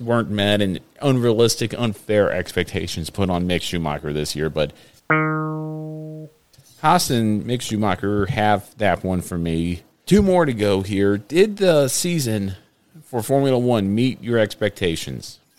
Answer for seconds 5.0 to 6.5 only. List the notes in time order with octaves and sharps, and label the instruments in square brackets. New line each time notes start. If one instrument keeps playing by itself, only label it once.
[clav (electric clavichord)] D#3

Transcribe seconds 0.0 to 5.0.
weren't met and unrealistic, unfair expectations put on Mick Schumacher this year. But